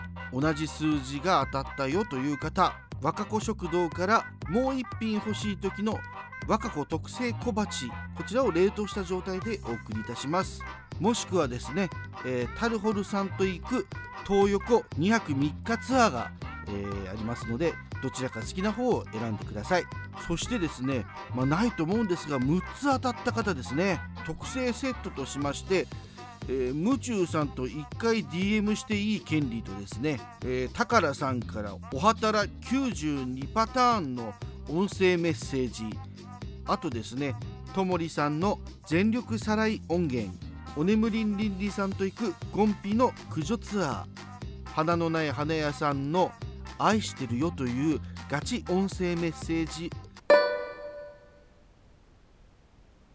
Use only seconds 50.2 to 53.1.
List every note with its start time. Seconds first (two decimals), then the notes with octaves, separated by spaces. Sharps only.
50.30 B4 D5